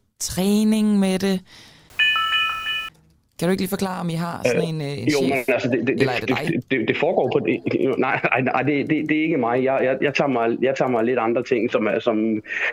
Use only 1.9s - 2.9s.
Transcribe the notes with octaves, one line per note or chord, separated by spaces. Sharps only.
A6 D#7 F#7
E6
A6 D#7 F#7
E6
A6 D#7 F#7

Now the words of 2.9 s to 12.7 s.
Kan du ikke lige forklare, om I har sådan en, øh, en jo, chef? Men, altså, det, det, eller er det dig? Det, det, det foregår på... Det, nej, nej, nej det, det, det er ikke mig. Jeg, jeg, jeg, tager mig. jeg tager mig lidt andre ting, som er, som,